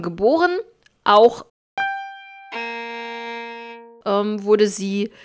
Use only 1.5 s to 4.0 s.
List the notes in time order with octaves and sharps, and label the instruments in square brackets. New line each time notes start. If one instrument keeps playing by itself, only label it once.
[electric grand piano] G5 G6
[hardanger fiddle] A#3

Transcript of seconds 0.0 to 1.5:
geboren. Auch